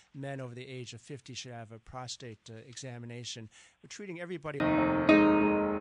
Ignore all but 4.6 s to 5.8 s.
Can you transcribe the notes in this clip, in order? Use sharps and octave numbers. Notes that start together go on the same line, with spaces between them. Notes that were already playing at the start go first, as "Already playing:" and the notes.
Already playing: F1 D#2 D#3 D#4
F1
G#3 D#4
G#3